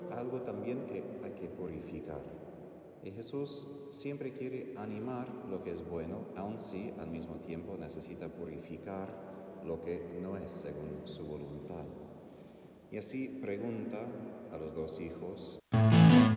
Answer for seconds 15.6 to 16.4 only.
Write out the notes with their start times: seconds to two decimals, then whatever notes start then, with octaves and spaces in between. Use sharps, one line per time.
15.74 A2
15.92 E3 A3
16.10 A2 B3